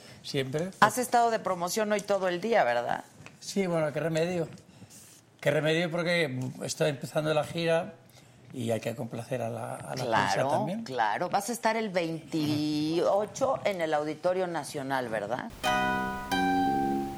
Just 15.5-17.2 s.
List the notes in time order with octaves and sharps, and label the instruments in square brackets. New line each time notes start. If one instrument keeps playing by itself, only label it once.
[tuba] C2 [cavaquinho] D#5 F#5 B5
[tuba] F#2 [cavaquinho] G5
[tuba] C#2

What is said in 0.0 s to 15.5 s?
siempre. Has estado de promoción hoy todo el día, ¿verdad? Sí, bueno, qué remedio. Qué remedio porque estoy empezando la gira y hay que complacer a la, a la prensa Claro, también. claro. Vas a estar el 28 en el Auditorio Nacional, ¿verdad?